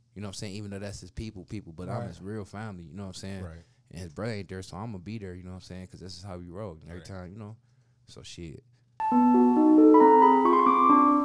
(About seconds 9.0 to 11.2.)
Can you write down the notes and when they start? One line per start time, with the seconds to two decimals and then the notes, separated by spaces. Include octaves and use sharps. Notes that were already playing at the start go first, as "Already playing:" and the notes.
Already playing: A5
9.12 B3
9.34 F#4
9.57 D#4
9.78 A4
9.94 B5
10.00 C4 A#5
10.22 G#4 B5
10.45 F4 C#6
10.53 C6
10.59 C#6
10.66 C4 D6
10.89 D4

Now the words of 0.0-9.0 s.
You know what I'm saying? Even though that's his people, people, but I'm his real family. You know what I'm saying? Right. And his brother ain't there, so I'm gonna be there. You know what I'm saying? Because this is how we roll. Every Right. time, you know. So shit,